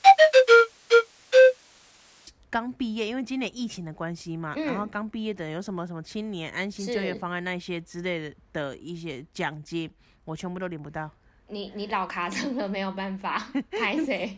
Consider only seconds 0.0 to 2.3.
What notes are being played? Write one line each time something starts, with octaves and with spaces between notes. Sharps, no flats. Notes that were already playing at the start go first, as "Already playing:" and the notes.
G5
D#5
C5
A#4
A#4
C5